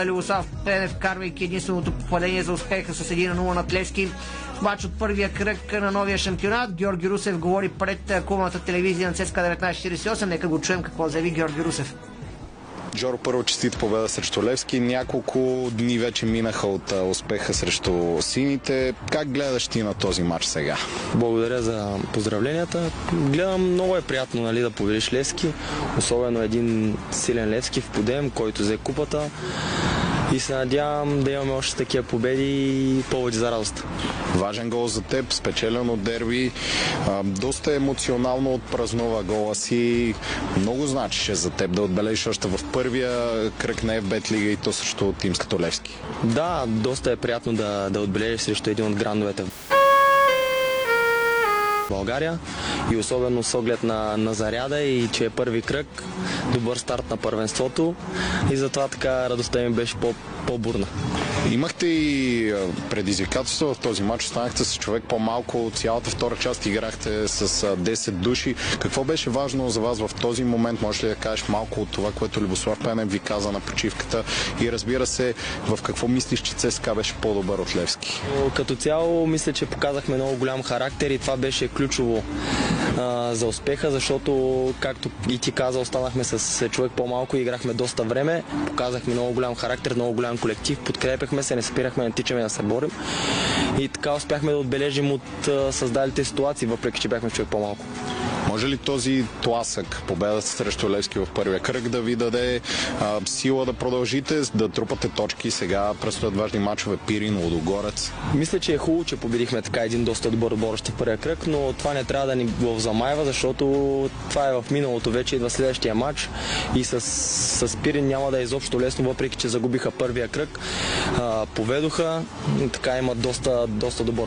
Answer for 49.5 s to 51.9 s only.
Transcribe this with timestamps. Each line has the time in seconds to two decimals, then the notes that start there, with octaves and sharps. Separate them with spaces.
49.70 C#5
50.28 C5
50.87 A#4
51.45 G#4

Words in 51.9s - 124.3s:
България и особено с оглед на, на заряда и че е първи кръг, добър старт на първенството и затова така радостта ми беше по, по-бурна. Имахте и предизвикателства в този матч. Останахте с човек по-малко. Цялата втора част играхте с 10 души. Какво беше важно за вас в този момент? Може ли да кажеш малко от това, което Любослав Пенев ви каза на почивката? И разбира се, в какво мислиш, че ЦСКА беше по-добър от Левски? Като цяло, мисля, че показахме много голям характер и това беше ключово а, за успеха, защото, както и ти каза, останахме с човек по-малко и играхме доста време. Показахме много голям характер, много голям колектив, подкрепяхме се, не спирахме, не тичаме да се борим. И така успяхме да отбележим от създалите ситуации, въпреки че бяхме човек по-малко. Може ли този тласък, победата срещу Левски в първия кръг да ви даде а, сила да продължите, да трупате точки? Сега предстоят важни мачове Пирин, Лодогорец. Мисля, че е хубаво, че победихме така един доста добър отбор в първия кръг, но това не трябва да ни го замайва, защото това е в миналото, вече идва следващия матч и с, с Пирин няма да е изобщо лесно, въпреки че загубиха първия кръг. А, поведоха, така имат доста, доста добър